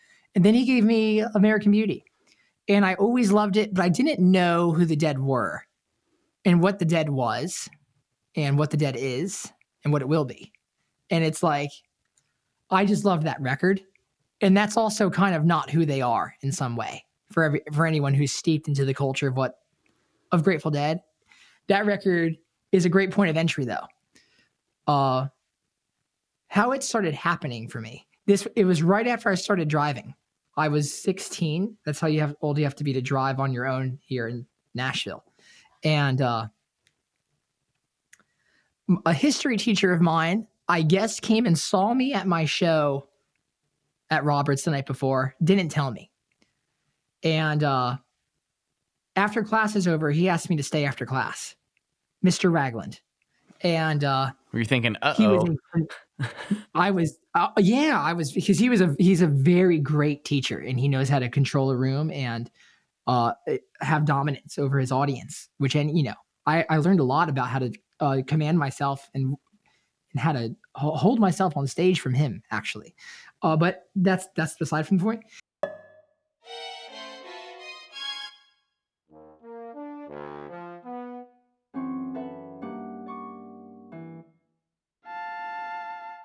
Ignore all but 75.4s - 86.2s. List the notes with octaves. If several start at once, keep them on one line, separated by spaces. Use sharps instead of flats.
D#5
A#4 E5 F#5 G5
A3 C#4 C5 F#5 C6 G6
F4 F#4 B4 E5 A5
D#5 C6 D#6
G#5 C6 C#6 F6 G#6
D#2
A#3
D4
D2
F3
B3
F#2 E3 C4 C#6
A4 B4 E5 F#5 B5
G2 A#3 F#5 D6
D5 C#6 D6
E3
F5 A5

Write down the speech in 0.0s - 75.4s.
And then he gave me American Beauty, and I always loved it, but I didn't know who the Dead were, and what the Dead was, and what the Dead is, and what it will be. And it's like I just loved that record. And that's also kind of not who they are in some way for every for anyone who's steeped into the culture of what of Grateful Dead. That record is a great point of entry though. Uh how it started happening for me. This it was right after I started driving. I was 16. That's how you have old you have to be to drive on your own here in Nashville. And uh a history teacher of mine I guess came and saw me at my show at Roberts the night before, didn't tell me. And uh, after class is over, he asked me to stay after class, Mr. Ragland. And uh, were you thinking uh-oh I was, uh, yeah, I was, because he was a, he's a very great teacher and he knows how to control a room and uh, have dominance over his audience, which, and you know, I, I learned a lot about how to uh, command myself and and how to hold myself on stage from him actually uh, but that's that's beside from the point